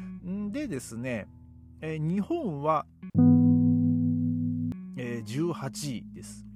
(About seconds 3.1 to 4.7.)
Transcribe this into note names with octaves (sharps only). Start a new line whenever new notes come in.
G#2 E3 B3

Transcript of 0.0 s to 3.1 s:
でですね、えー、日本は、